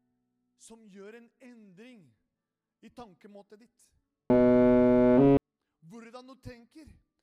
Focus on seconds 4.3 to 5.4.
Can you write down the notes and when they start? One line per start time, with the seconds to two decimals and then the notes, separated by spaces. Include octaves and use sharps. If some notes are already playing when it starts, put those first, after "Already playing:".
Already playing: B2
5.18 C#3